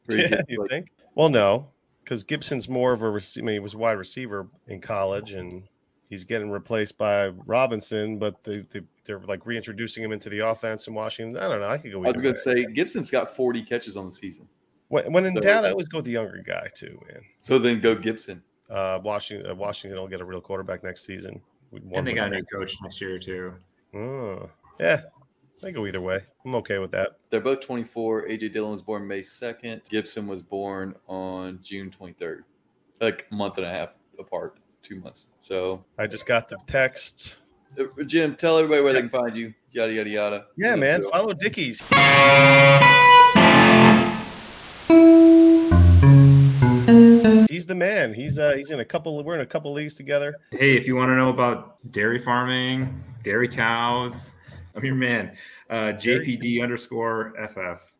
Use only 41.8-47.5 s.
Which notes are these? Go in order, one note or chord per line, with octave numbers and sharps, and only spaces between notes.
C#5 F5
B4
F3 A3
E4
F2
C#3
B2
A#3
A3